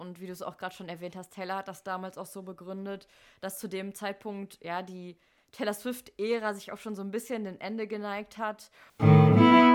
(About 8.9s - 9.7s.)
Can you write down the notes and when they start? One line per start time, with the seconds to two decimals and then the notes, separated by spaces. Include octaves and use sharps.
9.01 A2 D#3
9.35 B3 E4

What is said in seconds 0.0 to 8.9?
Und wie du es auch gerade schon erwähnt hast, Taylor hat das damals auch so begründet, dass zu dem Zeitpunkt ja die Taylor Swift-Ära sich auch schon so ein bisschen den Ende geneigt hat